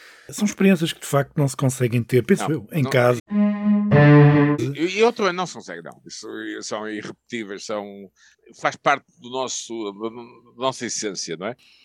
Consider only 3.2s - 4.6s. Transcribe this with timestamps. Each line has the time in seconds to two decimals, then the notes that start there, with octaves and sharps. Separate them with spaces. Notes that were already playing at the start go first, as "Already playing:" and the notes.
3.31 G#3
3.92 D3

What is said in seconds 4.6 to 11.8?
E eu também não se consegue, não. Isso, são irrepetíveis, são, faz parte do nosso, da nossa essência, não é?